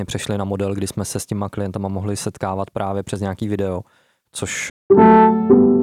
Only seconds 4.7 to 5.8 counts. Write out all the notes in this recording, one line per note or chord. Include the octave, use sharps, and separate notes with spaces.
G3
F#3 A3 A4
G3 B3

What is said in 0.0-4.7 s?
přešli na model, kdy jsme se s těma klientama mohli setkávat právě přes nějaký video, což